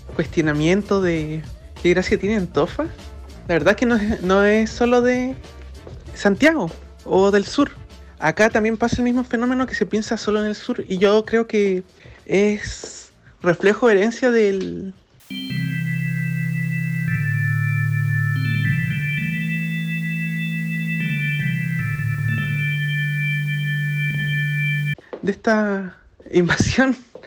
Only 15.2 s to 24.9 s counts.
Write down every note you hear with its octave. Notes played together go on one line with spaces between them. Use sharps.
G3 C4
C3 E3
A2 D3
C4
A3
G3
C3 E3
D3 G3
E3 A3
D3 G3
C3 E3
A2 D3
A2 D3
A2 D3
A3
D3 G3
D3 G3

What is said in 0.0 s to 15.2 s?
cuestionamiento de qué gracia tiene Antofa, la verdad que no es, no es solo de Santiago o del sur. Acá también pasa el mismo fenómeno que se piensa solo en el sur y yo creo que es reflejo herencia del,